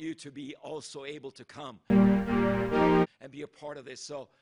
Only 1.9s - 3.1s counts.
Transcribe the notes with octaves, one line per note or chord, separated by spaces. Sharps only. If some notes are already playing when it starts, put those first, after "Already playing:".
Already playing: A#2 G3 A#3
A#2 G3 A#3
F3 A#3 D#4 G4 A#4